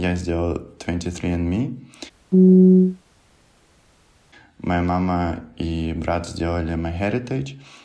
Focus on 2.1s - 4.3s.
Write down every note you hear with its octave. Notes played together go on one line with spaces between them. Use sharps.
F#3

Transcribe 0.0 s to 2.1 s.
Я сделал 23andMe,